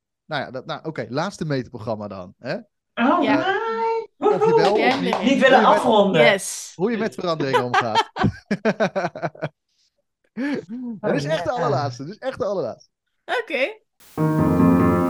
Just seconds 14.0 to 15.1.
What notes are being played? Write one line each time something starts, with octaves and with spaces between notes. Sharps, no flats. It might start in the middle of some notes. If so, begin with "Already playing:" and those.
D#3
F2
F2
F2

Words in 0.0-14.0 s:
nou ja, dat, nou, oké, laatste meterprogramma dan. Hè? Oh, Ja. nee. Of je wel, Ja, of niet. nee. Niet Hoe je willen met- afronden. Yes. Hoe je met veranderingen omgaat. Dat is echt de allerlaatste. Dat is echt de allerlaatste. Oké.